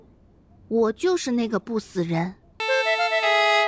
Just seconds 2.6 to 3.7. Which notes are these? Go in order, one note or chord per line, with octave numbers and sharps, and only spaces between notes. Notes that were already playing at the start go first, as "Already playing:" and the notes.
Already playing: A4
C5
E5
F5
E5
G#4 E5